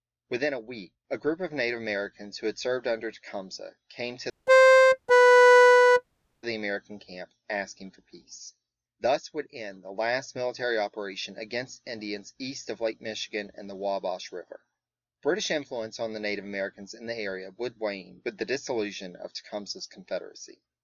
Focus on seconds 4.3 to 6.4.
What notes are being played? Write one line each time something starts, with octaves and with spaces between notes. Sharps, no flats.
C5
B4